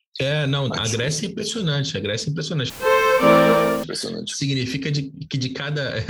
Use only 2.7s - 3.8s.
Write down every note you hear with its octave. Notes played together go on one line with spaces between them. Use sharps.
A4 C5
E3 A3 C4 A#4 D5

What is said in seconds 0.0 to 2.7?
É, não, a Grécia é impressionante, a Grécia é impressionante.